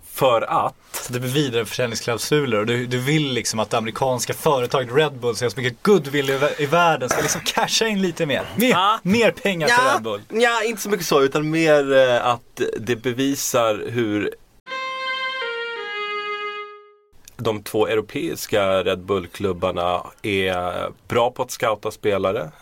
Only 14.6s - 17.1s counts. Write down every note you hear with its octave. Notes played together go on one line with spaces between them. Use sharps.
C5
A#4
G#4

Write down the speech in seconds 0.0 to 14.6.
För att Så det blir vidareförsäljningsklausuler och du, du vill liksom att det amerikanska företaget Red Bull som har så mycket goodwill i, i världen ska liksom casha in lite mer. Mer, Ja. mer pengar till Red Bull. Ja, inte så mycket så utan mer eh, att det bevisar hur